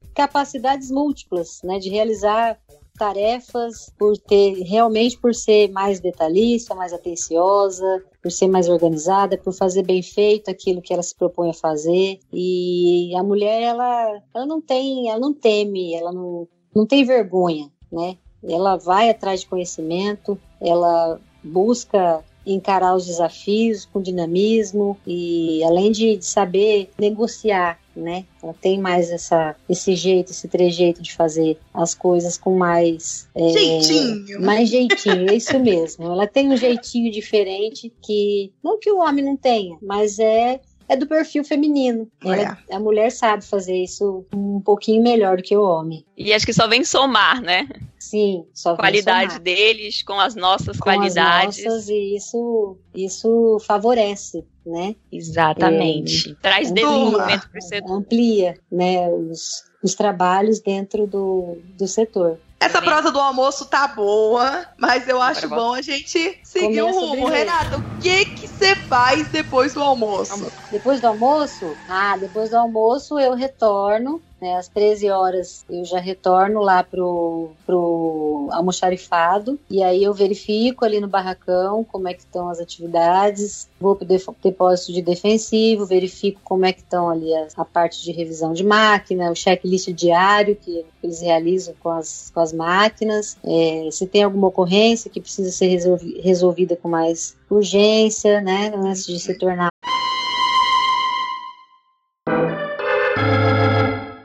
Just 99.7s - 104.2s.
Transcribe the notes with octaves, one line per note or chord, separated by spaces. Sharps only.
B5 C6
E3 A3 C4 D#4 G4 B4
D5
G#4 B4 C5 D5 A5
G#2 C4 C#4 A4 F5 G#6